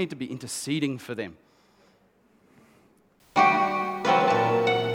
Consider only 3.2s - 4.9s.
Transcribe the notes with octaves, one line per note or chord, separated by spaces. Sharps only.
G3 F#4 G4
F#3 C4 F4 B4
A#2 A5
F#5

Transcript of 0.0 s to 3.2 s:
need to be interceding for them.